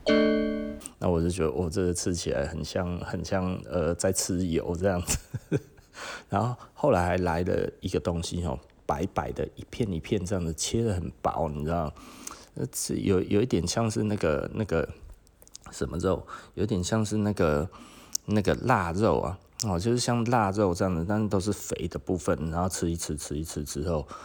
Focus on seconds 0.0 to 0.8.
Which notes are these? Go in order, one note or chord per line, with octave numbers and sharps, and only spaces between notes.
A3 D4 A4 D5 D#5